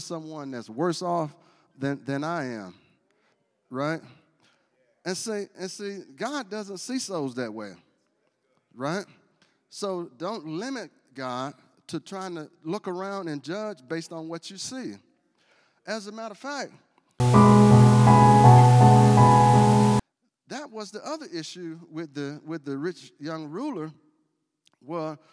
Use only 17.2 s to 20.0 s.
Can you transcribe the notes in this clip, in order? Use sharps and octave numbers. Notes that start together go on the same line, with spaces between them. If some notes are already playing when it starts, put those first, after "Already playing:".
Already playing: B2
G#3 B5 D6
B2
G#3 G#5 B5
B2 F#5 A5
G#3 F#5 A5
B2 G#5 B5
G#3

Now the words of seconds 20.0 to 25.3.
that was the other issue with the with the rich young ruler. Well,